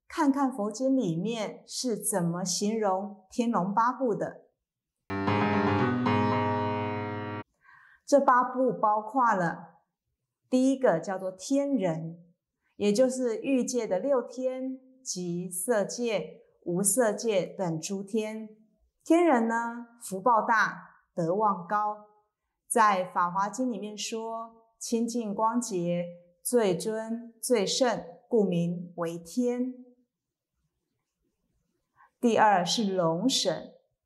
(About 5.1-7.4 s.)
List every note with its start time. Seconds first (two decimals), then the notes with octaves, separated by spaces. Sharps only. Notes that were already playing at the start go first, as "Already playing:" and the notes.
Already playing: G2
5.27 G#2
5.41 G#2
5.53 G2
5.66 G#2
5.79 B2
6.06 G#2
6.31 G#2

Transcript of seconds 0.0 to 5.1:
看看佛经里面是怎么形容天龙八部的。